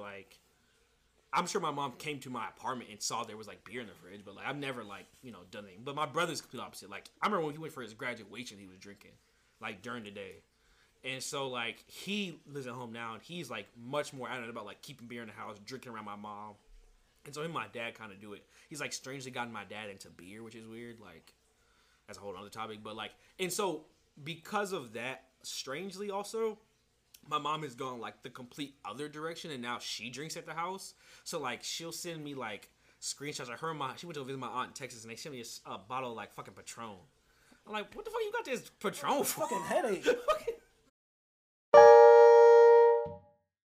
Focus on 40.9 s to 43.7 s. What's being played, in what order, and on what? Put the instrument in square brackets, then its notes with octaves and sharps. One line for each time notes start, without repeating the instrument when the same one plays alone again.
[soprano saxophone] A#4 [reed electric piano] D5 G#5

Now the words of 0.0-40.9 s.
like i'm sure my mom came to my apartment and saw there was like beer in the fridge but like i've never like you know done anything but my brother's the complete opposite like i remember when he went for his graduation he was drinking like during the day and so like he lives at home now and he's like much more adamant about like keeping beer in the house, drinking around my mom. And so him and my dad kind of do it. He's like strangely gotten my dad into beer, which is weird. Like that's a whole other topic. But like and so because of that, strangely also, my mom has gone like the complete other direction and now she drinks at the house. So like she'll send me like screenshots of her mom. she went to visit my aunt in Texas and they sent me a bottle of like fucking Patron. I'm like, what the fuck you got this Patron for? Fucking headache.